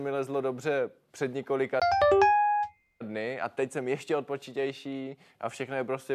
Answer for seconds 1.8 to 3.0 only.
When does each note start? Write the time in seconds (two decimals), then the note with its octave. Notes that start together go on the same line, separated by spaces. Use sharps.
1.82 F5
1.92 G5
2.02 D5
2.12 G4
2.22 G#5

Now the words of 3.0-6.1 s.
dny a teď jsem ještě odpočitější a všechno je prostě